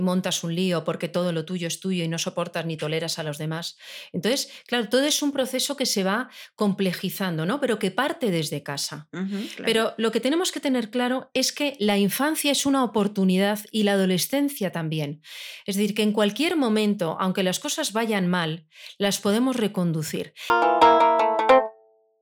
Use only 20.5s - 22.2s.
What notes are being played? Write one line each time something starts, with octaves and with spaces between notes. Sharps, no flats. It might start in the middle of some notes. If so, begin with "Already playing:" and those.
Already playing: A#3 F4
E3
A#3 E4
A#3
A3
A3
C4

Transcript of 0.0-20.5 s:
montas un lío porque todo lo tuyo es tuyo y no soportas ni toleras a los demás. Entonces, claro, todo es un proceso que se va complejizando, ¿no? Pero que parte desde casa. Pero lo que tenemos que tener claro es que la infancia es una oportunidad y la adolescencia también. Es decir, que en cualquier momento, aunque las cosas vayan mal, las podemos reconducir.